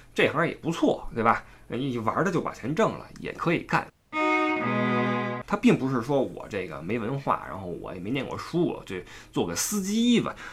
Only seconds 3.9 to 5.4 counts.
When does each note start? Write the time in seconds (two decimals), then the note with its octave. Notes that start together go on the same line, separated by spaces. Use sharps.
4.13 D#4 F#4
4.59 B2 G#3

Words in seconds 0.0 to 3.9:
这行也不错，对吧？一玩的就把钱挣了，也可以干。